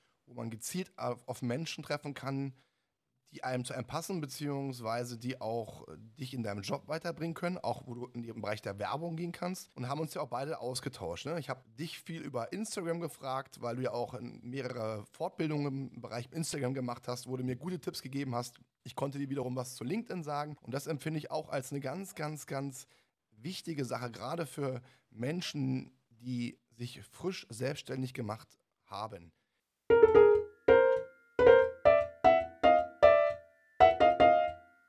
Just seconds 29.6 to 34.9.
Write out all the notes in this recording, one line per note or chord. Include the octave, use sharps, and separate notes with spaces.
A#4
A4
G#4 A#4
A#4 C5
B4
A#4 C5
D5 E5
E5 F#5
D#5 F5
D5 E5
E5 F#5
D#5 F5
D#5 F5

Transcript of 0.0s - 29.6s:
wo man gezielt auf, auf Menschen treffen kann, die einem zu einem passen, beziehungsweise die auch dich in deinem Job weiterbringen können, auch wo du in den Bereich der Werbung gehen kannst. Und haben uns ja auch beide ausgetauscht. Ne? Ich habe dich viel über Instagram gefragt, weil du ja auch mehrere Fortbildungen im Bereich Instagram gemacht hast, wo du mir gute Tipps gegeben hast. Ich konnte dir wiederum was zu LinkedIn sagen. Und das empfinde ich auch als eine ganz, ganz, ganz wichtige Sache, gerade für Menschen, die sich frisch selbstständig gemacht haben.